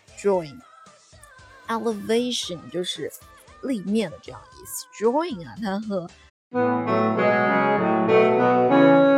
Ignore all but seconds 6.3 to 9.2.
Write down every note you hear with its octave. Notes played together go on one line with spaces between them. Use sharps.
A2 E3 B3
A2 F#3 A3
B2 F#3 G#3
C#3 F#3
A2 F#3
B2 F#3 A3
B2 F#3 B3
C#3 E3 C#4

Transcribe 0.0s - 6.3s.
drawing，elevation 就是 立面的这样意思，drawing 啊，它和